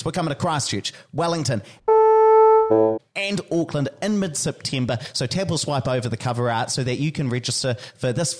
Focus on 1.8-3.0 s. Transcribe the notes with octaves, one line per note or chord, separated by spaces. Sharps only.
A4
A2